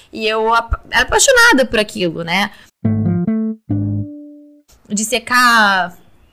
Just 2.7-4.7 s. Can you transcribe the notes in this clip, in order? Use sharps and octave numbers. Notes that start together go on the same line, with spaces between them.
G#1 G#2 A3
F3
A3
G#1 G#2 D4